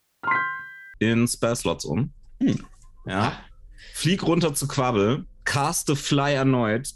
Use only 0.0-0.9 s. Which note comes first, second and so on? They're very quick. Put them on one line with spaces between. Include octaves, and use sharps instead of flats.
F6 C6 B6 G6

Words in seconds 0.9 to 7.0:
in Spellslots um. Hm. Ja. Flieg runter zu Quabbel, caste Fly erneut,